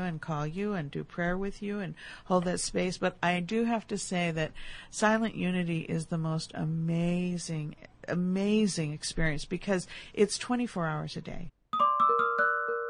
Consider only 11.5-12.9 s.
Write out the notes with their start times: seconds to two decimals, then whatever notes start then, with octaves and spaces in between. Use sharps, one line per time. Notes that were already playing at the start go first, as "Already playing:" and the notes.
11.73 D#6
11.80 D5 C6 D6
12.00 D6 E6
12.09 A#4
12.19 D#6 F6
12.38 D5 E6 F#6
12.68 A#4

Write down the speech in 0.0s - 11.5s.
and call you and do prayer with you and hold that space. But I do have to say that Silent Unity is the most amazing amazing experience because it's 24 hours a day.